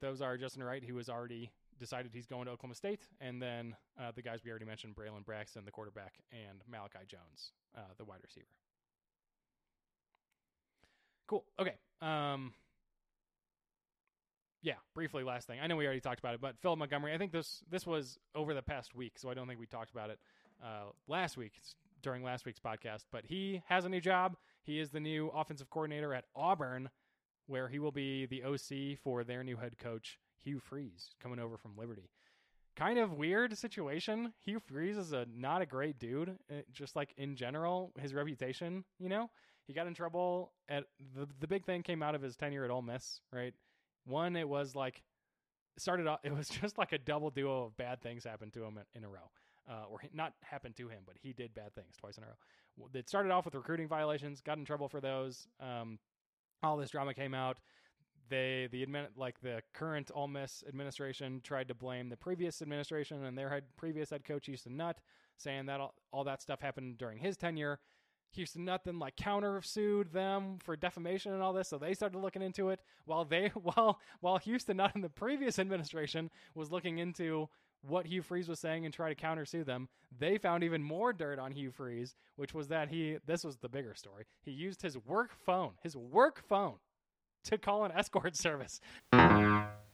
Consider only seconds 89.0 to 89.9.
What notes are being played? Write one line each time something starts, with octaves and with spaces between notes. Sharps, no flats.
B2
E2
F3
G#2